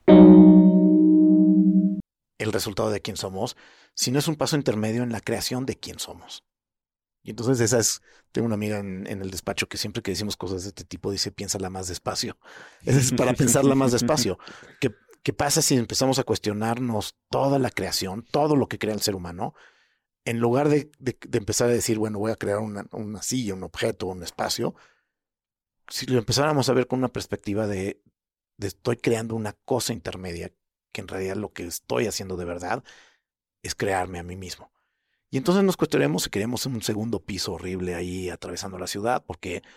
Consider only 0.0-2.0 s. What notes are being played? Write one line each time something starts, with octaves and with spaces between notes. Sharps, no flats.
F#3 G3 D#4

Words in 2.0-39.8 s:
el resultado de quién somos, sino es un paso intermedio en la creación de quién somos? Y entonces esa es, tengo una amiga en, el despacho que siempre que decimos cosas de este tipo dice, piénsala más despacio. es para pensarla más despacio. ¿Qué, ¿Qué pasa si empezamos a cuestionarnos toda la creación, todo lo que crea el ser humano? En lugar de, de, empezar a decir, bueno, voy a crear una, una, silla, un objeto, un espacio, si lo empezáramos a ver con una perspectiva de, de estoy creando una cosa intermedia, que en realidad lo que estoy haciendo de verdad es crearme a mí mismo. Y entonces nos cuestionaremos si queremos un segundo piso horrible ahí atravesando la ciudad, porque